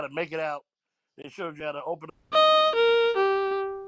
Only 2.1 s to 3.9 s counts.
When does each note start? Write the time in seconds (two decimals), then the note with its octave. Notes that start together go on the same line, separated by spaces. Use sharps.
2.33 D#5
2.75 A#4
3.17 G4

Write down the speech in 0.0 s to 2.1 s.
to make it out. They showed you how to open